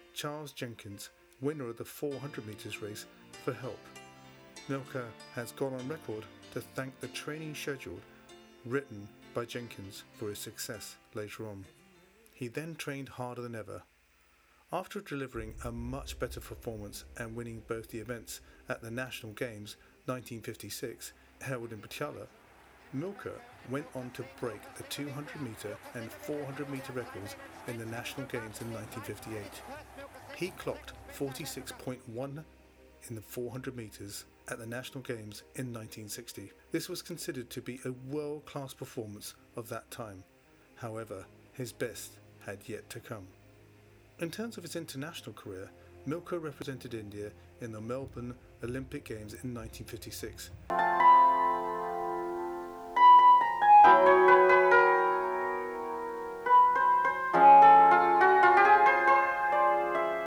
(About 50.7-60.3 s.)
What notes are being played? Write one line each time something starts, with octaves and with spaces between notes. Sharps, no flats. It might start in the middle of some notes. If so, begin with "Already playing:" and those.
Already playing: F3 A3 C4 F4
A5
B5
B5
B5
A#5
G#5
F#3 B3 E4 G5
C#5
B4
B4
A#4
B4
C5
C5
F3 G#3 C#4
A4
F4
F#4
F4
G4
G#4
C5
C5
D5
E5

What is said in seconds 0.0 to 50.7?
Charles Jenkins, winner of the 400 metres race, for help. Milkha has gone on record to thank the training schedule written by Jenkins for his success later on. He then trained harder than ever. After delivering a much better performance and winning both the events at the National Games 1956 held in Patiala, Milkha went on to break the 200 metre and 400 metre records in the National Games in 1958. He clocked 46.1 in the 400 metres at the National Games in 1960. This was considered to be a world class performance of that time. However, his best had yet to come. In terms of his international career, Milkha represented India in the Melbourne Olympic Games in 1956,